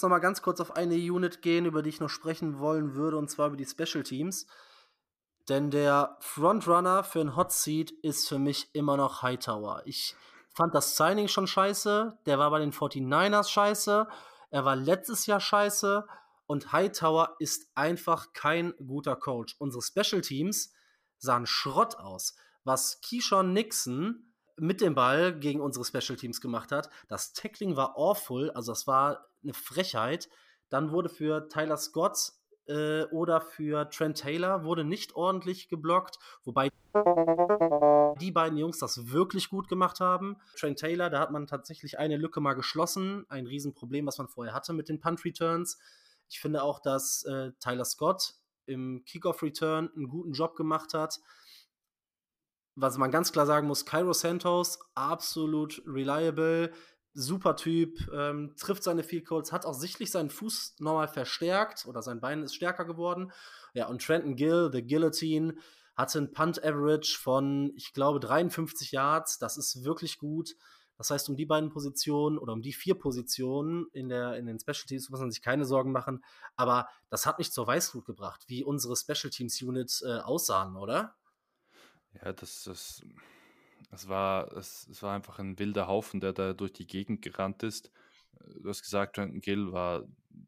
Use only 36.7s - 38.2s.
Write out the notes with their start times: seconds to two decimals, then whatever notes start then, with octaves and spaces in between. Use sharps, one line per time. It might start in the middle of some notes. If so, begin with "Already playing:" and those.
36.95 G#3
37.06 F3
37.16 E3
37.27 E3
37.38 F3
37.49 G#3
37.61 E3
37.71 D3
37.81 D3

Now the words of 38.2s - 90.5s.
die beiden Jungs das wirklich gut gemacht haben. Trent Taylor, da hat man tatsächlich eine Lücke mal geschlossen, ein Riesenproblem, was man vorher hatte mit den Punt Returns. Ich finde auch, dass äh, Tyler Scott im Kickoff Return einen guten Job gemacht hat was man ganz klar sagen muss, Cairo Santos, absolut reliable, super Typ, ähm, trifft seine Field Goals, hat auch sichtlich seinen Fuß nochmal verstärkt oder sein Bein ist stärker geworden. Ja, und Trenton Gill, The Guillotine, hatte ein Punt Average von, ich glaube, 53 Yards. Das ist wirklich gut. Das heißt, um die beiden Positionen oder um die vier Positionen in der, in den Special Teams muss man sich keine Sorgen machen. Aber das hat mich zur Weißglut gebracht, wie unsere Special Teams Units äh, aussahen, oder? Ja, das, das, das war, es, es war einfach ein wilder Haufen, der da durch die Gegend gerannt ist. Du hast gesagt, Trenton Gill war